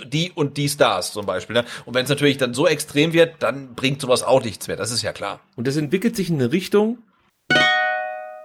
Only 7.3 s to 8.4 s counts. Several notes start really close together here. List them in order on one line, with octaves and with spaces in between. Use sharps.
F#5 D#5 C#6